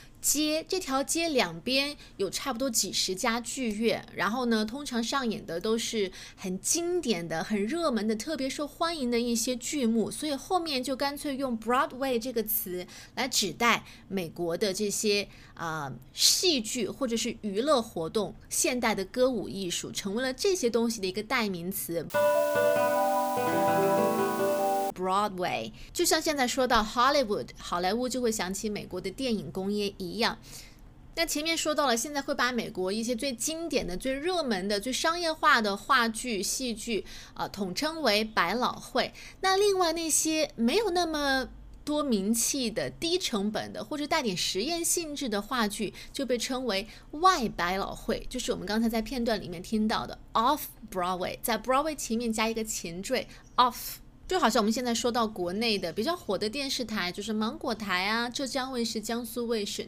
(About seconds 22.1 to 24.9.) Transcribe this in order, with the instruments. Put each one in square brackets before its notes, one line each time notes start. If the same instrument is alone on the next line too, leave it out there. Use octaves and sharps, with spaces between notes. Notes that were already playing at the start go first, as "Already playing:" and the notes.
[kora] D4 [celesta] B5
[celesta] E5
[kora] D4 [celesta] B4
[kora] B3 [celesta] B5
[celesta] G5
B5
[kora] B3 [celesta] B4
[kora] E3
G3
[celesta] G5
[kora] E3
[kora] G3 [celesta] G4
[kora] A3 [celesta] B4
[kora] B3 [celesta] G4
[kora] D4 [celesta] G4
[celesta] G5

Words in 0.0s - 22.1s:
街，这条街两边有差不多几十家剧院，然后呢，通常上演的都是很经典的、很热门的、特别受欢迎的一些剧目，所以后面就干脆用 Broadway 这个词 来指代美国的这些啊、戏剧或者是娱乐活动、现代的歌舞艺术，成为了这些东西的一个代名词。